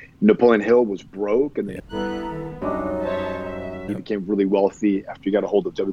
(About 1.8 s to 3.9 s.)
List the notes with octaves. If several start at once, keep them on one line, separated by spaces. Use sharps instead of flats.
G2 B3 E4 A4 A#5 F#6
D#3 B3
C#2 F#2 G3 D4 D#4 D#5
C5 C#5 E5 A5
E5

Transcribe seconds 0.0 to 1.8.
Napoleon Hill was broke, and then yeah.